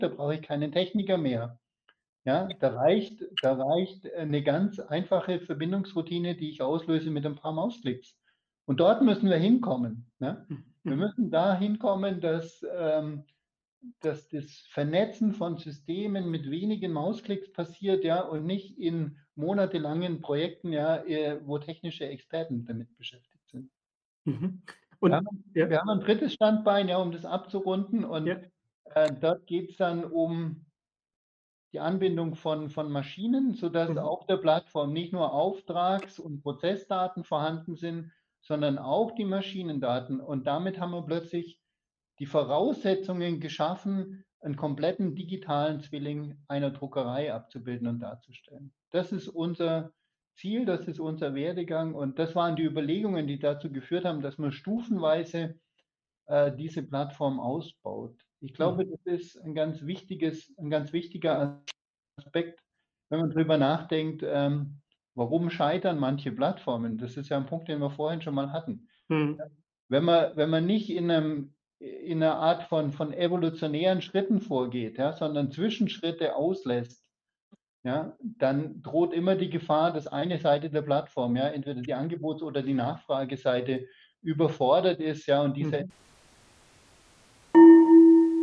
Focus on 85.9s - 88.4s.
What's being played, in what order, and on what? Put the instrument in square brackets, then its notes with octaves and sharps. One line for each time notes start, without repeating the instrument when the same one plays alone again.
[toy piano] E4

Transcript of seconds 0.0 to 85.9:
Da brauche ich keinen Techniker mehr. Ja, da reicht, da reicht eine ganz einfache Verbindungsroutine, die ich auslöse mit ein paar Mausklicks. Und dort müssen wir hinkommen. Ja? Mhm. Wir müssen da hinkommen, dass ähm, dass das Vernetzen von Systemen mit wenigen Mausklicks passiert, ja, und nicht in monatelangen Projekten, ja, äh, wo technische Experten damit beschäftigt sind. Mhm. Und, wir, haben, ja. wir haben ein drittes Standbein, ja, um das abzurunden, und ja. äh, dort geht es dann um die Anbindung von, von Maschinen, sodass mhm. auf der Plattform nicht nur Auftrags- und Prozessdaten vorhanden sind, sondern auch die Maschinendaten. Und damit haben wir plötzlich die Voraussetzungen geschaffen, einen kompletten digitalen Zwilling einer Druckerei abzubilden und darzustellen. Das ist unser Ziel, das ist unser Werdegang und das waren die Überlegungen, die dazu geführt haben, dass man stufenweise äh, diese Plattform ausbaut. Ich glaube, mhm. das ist ein ganz wichtiges, ein ganz wichtiger Aspekt, wenn man darüber nachdenkt, ähm, warum scheitern manche Plattformen. Das ist ja ein Punkt, den wir vorhin schon mal hatten. Mhm. Wenn man, wenn man nicht in einem in einer Art von, von evolutionären Schritten vorgeht, ja, sondern Zwischenschritte auslässt, ja, dann droht immer die Gefahr, dass eine Seite der Plattform, ja, entweder die Angebots- oder die Nachfrageseite überfordert ist, ja, und diese mhm.